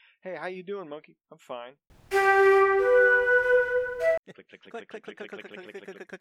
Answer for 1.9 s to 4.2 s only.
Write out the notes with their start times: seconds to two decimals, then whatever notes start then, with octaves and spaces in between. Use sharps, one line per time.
2.12 G4
2.79 B4
4.01 E5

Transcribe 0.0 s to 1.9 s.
hey, how you doing, monkey? I'm fine.